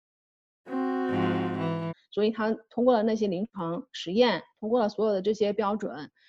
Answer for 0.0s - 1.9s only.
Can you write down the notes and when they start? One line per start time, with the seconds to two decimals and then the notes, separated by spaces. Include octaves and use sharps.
0.69 C4 F#4
1.10 G#2 F3
1.58 E3